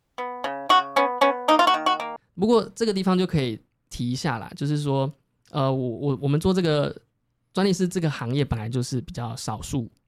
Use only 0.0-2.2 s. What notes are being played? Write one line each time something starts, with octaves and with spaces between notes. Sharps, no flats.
B3
C#3
C#3 F#4
B3 C#4
B3 C#4
A#3 D#4
F4
F#4
D#3
F#4
A#3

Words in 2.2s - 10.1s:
不过这个地方就可以提一下啦，就是说，呃，我我我们做这个专利师这个行业本来就是比较少数